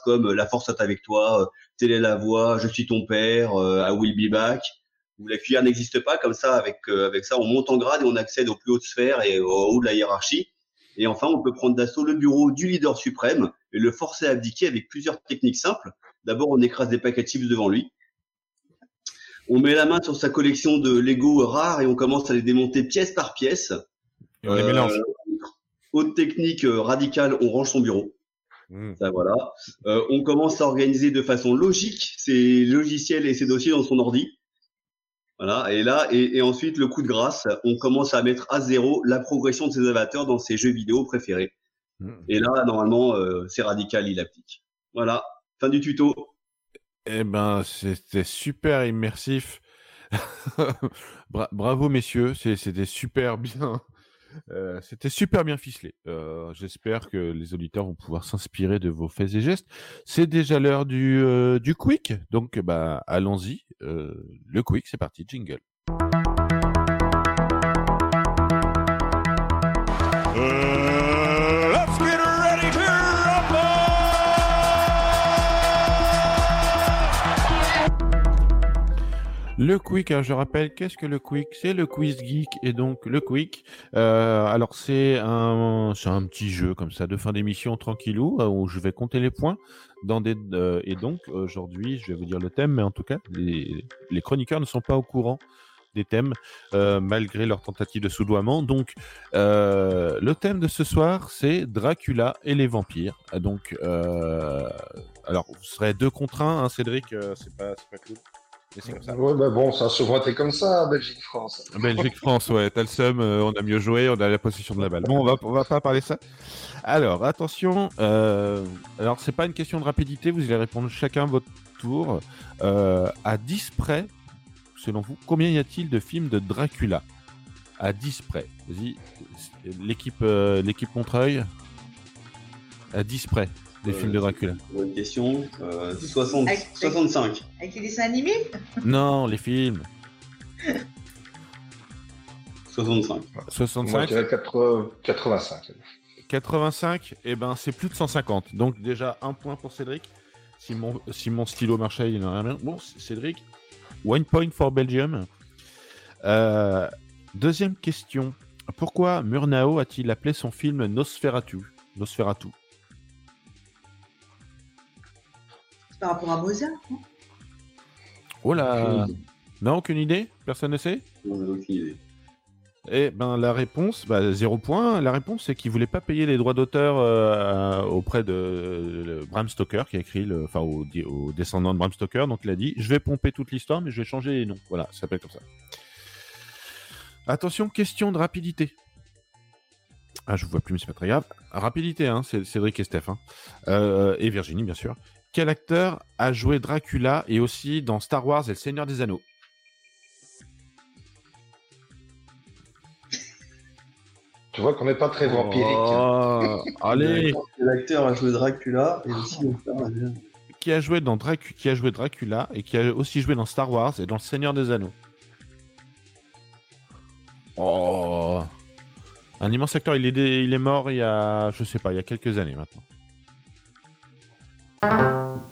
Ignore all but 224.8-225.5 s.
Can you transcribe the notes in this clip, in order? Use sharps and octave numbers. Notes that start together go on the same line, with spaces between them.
G#3
A3
C3